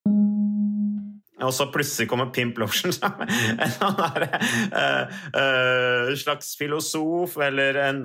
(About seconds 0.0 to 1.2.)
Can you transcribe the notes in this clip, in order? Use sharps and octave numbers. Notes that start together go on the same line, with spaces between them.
G#3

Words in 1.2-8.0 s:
Og så plutselig kommer Pimp Lotion som en sånn uh, uh, slags filosof eller en,